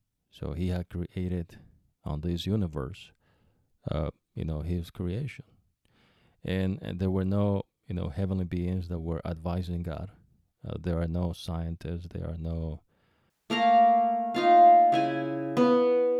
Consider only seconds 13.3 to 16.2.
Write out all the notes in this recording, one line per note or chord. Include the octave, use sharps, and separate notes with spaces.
A3 A#3 F5 A#5
D#4 F4 F5
C#3 E4 G#5
B3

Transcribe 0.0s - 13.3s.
So he had created on this universe, uh, you know, his creation, and, and there were no, you know, heavenly beings that were advising God. Uh, there are no scientists, there are no